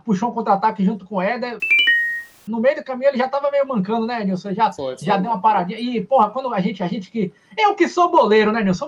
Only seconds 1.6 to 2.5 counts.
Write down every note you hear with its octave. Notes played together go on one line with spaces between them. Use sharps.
E7
D7
F#7
A#6